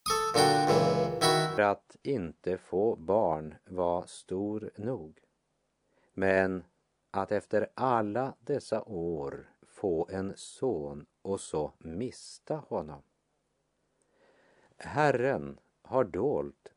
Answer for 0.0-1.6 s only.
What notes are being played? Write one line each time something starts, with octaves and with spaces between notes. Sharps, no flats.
A4 C#6 D#6
A#2 D3 D4 F#4 G5
C#2 A#2 E3
D#3 E4 F#4 B5 C#6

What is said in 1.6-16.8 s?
att inte få barn var stor nog. Men att efter alla dessa år få en son och så mista honom. Herren har dolt